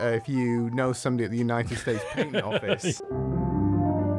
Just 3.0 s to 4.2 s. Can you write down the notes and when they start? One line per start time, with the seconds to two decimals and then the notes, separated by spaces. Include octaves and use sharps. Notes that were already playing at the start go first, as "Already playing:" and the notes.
Already playing: G4
3.11 C2
3.32 F3
3.51 G2
3.72 F3 F4
3.85 D#4
3.91 G2
3.98 D4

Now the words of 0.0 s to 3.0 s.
uh, if you know somebody at the United States Patent Office,